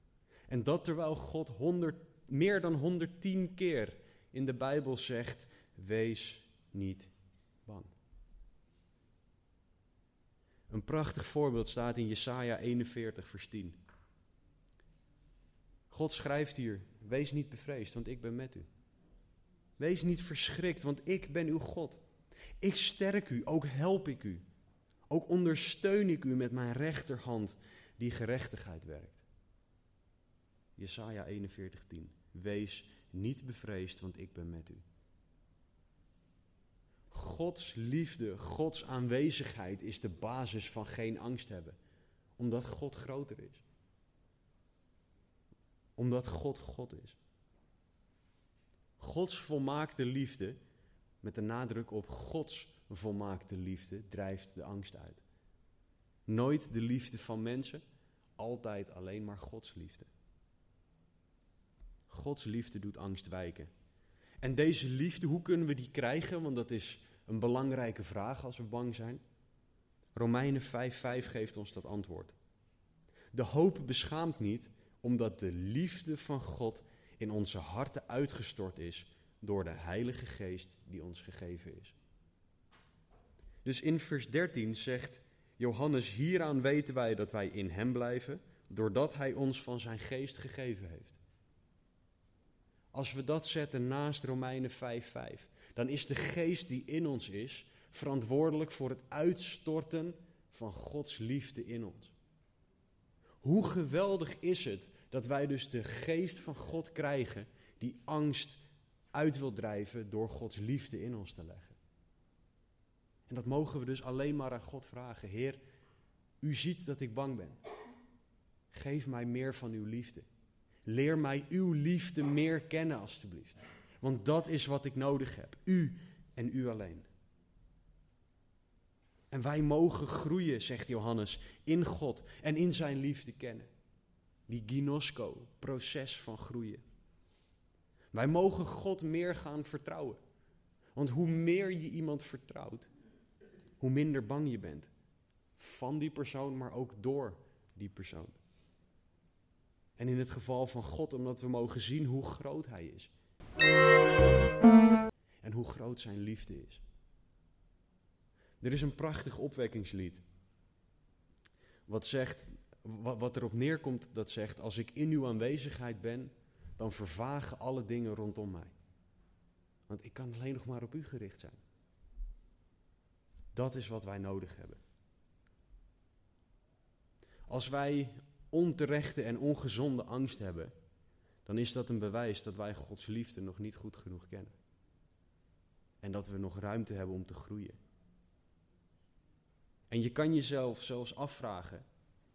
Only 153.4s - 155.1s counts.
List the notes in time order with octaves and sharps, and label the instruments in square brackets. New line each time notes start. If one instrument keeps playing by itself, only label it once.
[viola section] D#3 F#4 C5 [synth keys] E6 A#6 C7
[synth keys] C2
[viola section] A3 [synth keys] A#3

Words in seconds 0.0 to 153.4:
En dat terwijl God 100, meer dan 110 keer in de Bijbel zegt: wees niet bang. Een prachtig voorbeeld staat in Jesaja 41, vers 10. God schrijft hier: Wees niet bevreesd, want ik ben met u. Wees niet verschrikt, want ik ben uw God. Ik sterk u, ook help ik u. Ook ondersteun ik u met mijn rechterhand die gerechtigheid werkt. Jesaja 41:10. Wees niet bevreesd, want ik ben met u. Gods liefde, Gods aanwezigheid is de basis van geen angst hebben. Omdat God groter is. Omdat God God is. Gods volmaakte liefde, met de nadruk op Gods volmaakte liefde, drijft de angst uit. Nooit de liefde van mensen, altijd alleen maar Gods liefde. Gods liefde doet angst wijken. En deze liefde, hoe kunnen we die krijgen? Want dat is een belangrijke vraag als we bang zijn. Romeinen 5:5 geeft ons dat antwoord. De hoop beschaamt niet, omdat de liefde van God in onze harten uitgestort is door de Heilige Geest die ons gegeven is. Dus in vers 13 zegt Johannes: Hieraan weten wij dat wij in Hem blijven, doordat Hij ons van Zijn Geest gegeven heeft. Als we dat zetten naast Romeinen 5:5, dan is de Geest die in ons is verantwoordelijk voor het uitstorten van Gods liefde in ons. Hoe geweldig is het dat wij dus de geest van God krijgen die angst uit wil drijven door Gods liefde in ons te leggen. En dat mogen we dus alleen maar aan God vragen. Heer, u ziet dat ik bang ben. Geef mij meer van uw liefde. Leer mij uw liefde meer kennen, alstublieft. Want dat is wat ik nodig heb. U en u alleen. En wij mogen groeien, zegt Johannes, in God en in zijn liefde kennen. Die ginosko, proces van groeien. Wij mogen God meer gaan vertrouwen. Want hoe meer je iemand vertrouwt, hoe minder bang je bent. Van die persoon, maar ook door die persoon. En in het geval van God, omdat we mogen zien hoe groot Hij is.